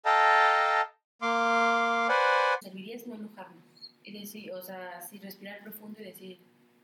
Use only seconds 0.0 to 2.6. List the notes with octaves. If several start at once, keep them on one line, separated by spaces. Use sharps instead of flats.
A4 D#5 F5 G5 A5 A#5
A#3 F5 C6 D6
B4 C5 D5 F#5 G#5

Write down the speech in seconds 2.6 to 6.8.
serviría es no enojarnos. Y decir, o sea, si respirar profundo y decir,